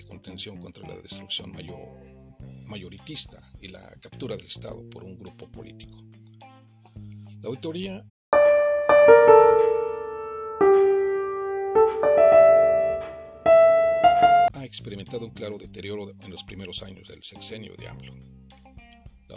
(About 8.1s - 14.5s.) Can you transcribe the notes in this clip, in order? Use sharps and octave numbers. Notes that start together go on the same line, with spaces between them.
D5
D5
A#4
A4
G4
A4
D5
E5
E5
E5
F5
F5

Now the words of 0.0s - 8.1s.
contención contra la destrucción mayor, mayoritista y la captura del Estado por un grupo político. La auditoría